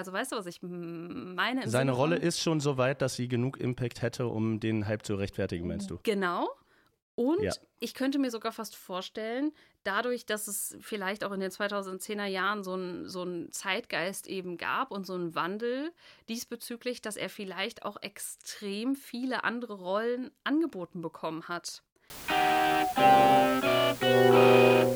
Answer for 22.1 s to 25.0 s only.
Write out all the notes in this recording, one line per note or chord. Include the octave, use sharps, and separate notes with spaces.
D#4 G4 F#5
C#2 A#2 C4 G4 D5 G5
B2 C#4 D5 E5
B2 F#4 G4 C5
E4 A#4 C5 D#5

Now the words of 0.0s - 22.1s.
Also weißt du, was ich meine? Seine Rolle ist schon so weit, dass sie genug Impact hätte, um den Hype zu rechtfertigen, meinst du? Genau. Und ja. ich könnte mir sogar fast vorstellen, dadurch, dass es vielleicht auch in den 2010er Jahren so einen so Zeitgeist eben gab und so einen Wandel diesbezüglich, dass er vielleicht auch extrem viele andere Rollen angeboten bekommen hat